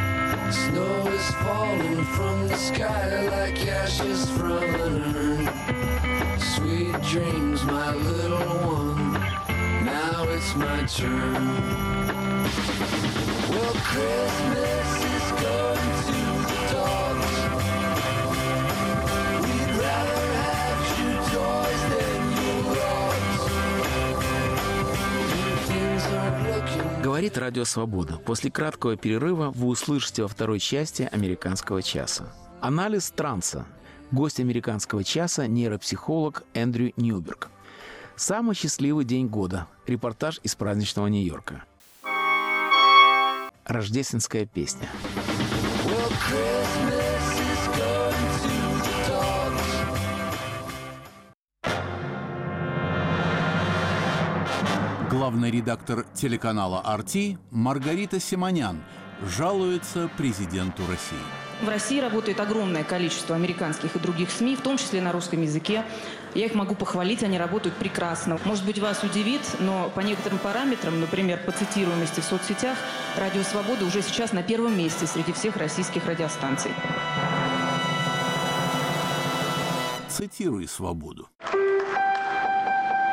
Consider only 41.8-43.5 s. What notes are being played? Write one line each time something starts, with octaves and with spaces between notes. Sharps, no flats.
G#3 C4 D#4 G4 C#6
C4 E4 G4 C#6